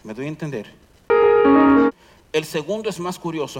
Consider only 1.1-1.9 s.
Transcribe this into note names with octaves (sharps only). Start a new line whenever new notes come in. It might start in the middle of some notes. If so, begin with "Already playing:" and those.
Already playing: G#4 A#4
G#4
C#4
D#4
C#4
A#3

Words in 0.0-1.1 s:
¿Me doy a entender?